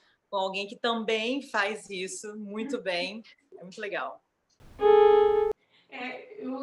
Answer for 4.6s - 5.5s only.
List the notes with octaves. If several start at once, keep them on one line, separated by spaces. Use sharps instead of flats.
G#4 A4